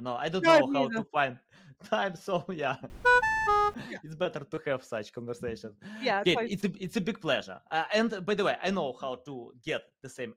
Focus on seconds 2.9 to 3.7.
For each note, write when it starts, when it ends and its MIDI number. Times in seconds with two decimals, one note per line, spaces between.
3.05 3.18 71
3.22 3.47 81
3.47 3.68 68